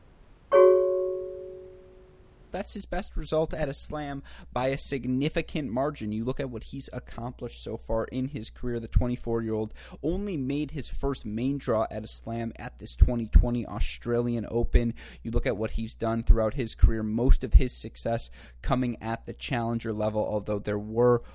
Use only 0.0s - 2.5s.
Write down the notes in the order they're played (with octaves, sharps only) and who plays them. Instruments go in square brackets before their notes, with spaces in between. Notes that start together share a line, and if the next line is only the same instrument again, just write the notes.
[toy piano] F#4 G#4 C#5 C#6